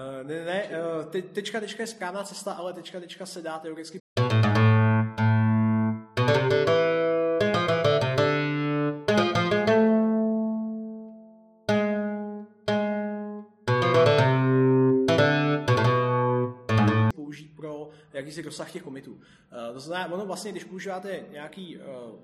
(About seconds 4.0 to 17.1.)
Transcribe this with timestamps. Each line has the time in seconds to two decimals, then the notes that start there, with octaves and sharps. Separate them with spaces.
4.17 B2
4.30 A2
4.43 G#2
4.55 A2
5.18 A2
6.17 B2
6.28 D3
6.34 C3
6.51 D3
6.67 E3
7.41 G#3
7.54 F3
7.68 E3
7.84 D3
8.01 C3
8.18 D3
9.08 G#3
9.18 F3
9.35 F3
9.51 G#3
9.67 A3
11.69 G#3
12.68 G#3
13.68 B2
13.82 F3
13.94 E3
14.06 D3
14.18 C3
15.08 E3
15.18 D3
15.68 B2
15.77 A2
15.84 B2
16.69 A2
16.78 G#2
16.88 A2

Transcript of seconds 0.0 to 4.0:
ne, ne, uh, te, tečka, tečka je správná cesta, ale tečka, tečka se dá teoreticky